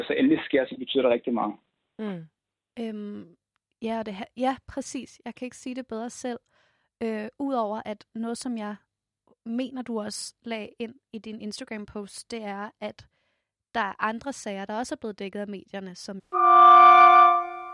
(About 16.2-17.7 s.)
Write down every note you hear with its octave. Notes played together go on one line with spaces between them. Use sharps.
F4 F#5 D6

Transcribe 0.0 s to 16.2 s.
det så endelig sker, så betyder det rigtig meget. Mm. Øhm, ja, det, ha- ja, præcis. Jeg kan ikke sige det bedre selv. Øh, Udover at noget, som jeg mener, du også lagde ind i din Instagram-post, det er, at der er andre sager, der også er blevet dækket af medierne, som